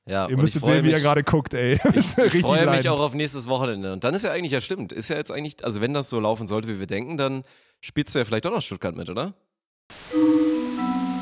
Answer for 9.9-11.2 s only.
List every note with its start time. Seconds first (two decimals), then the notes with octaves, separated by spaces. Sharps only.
10.11 D4 D#4 B4
10.53 B3
10.77 F#3 B3 C4 F#5 E6